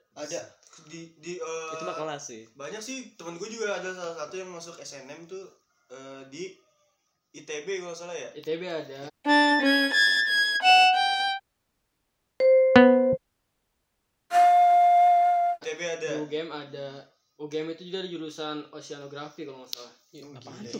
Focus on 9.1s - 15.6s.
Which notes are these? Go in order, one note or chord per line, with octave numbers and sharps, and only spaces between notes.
D4 A6
C#4 G#6
G#6 A6
G#6
F#5 E7
G5
C5
B3
F5